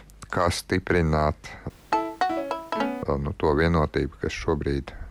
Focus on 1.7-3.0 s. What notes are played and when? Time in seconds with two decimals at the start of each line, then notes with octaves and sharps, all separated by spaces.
1.92 E4 A4
2.21 F#4
2.29 E4
2.37 C#4
2.51 E4
2.72 E4
2.75 A3
2.80 B3 C#4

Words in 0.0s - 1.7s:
kā stiprināt